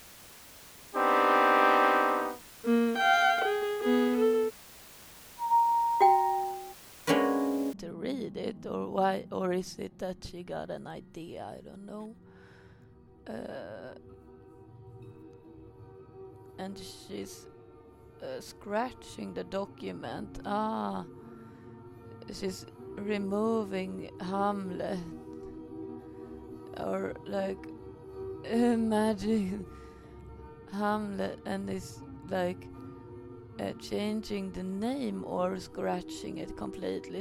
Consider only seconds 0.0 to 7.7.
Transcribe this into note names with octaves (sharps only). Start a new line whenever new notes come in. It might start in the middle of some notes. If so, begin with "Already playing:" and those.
B3 C4 D4 D#4 G4
A#3
F5 G5
G#4
B3 G#4
A4
A#5
F#4 G5
G#3 A#3 C#4 D4 F#4 B4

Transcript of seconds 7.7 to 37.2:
to read it or why or is it that she got an idea? I don't know. Uh, and she's uh, scratching the document. Ah, she's removing Hamlet or like imagine Hamlet and is like uh, changing the name or scratching it completely,